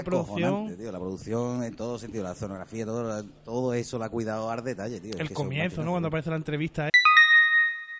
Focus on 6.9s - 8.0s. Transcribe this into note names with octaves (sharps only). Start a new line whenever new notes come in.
B6
D#6
A#6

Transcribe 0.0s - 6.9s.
producción. tío. La producción en todo sentido, la escenografía, todo, todo eso lo ha cuidado al detalle, tío. Es El que comienzo, ¿no? Cuando aparece la entrevista